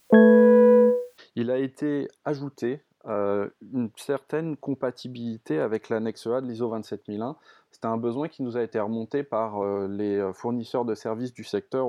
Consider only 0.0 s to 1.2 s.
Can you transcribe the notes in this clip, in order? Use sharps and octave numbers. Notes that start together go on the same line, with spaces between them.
A3 B4 G#6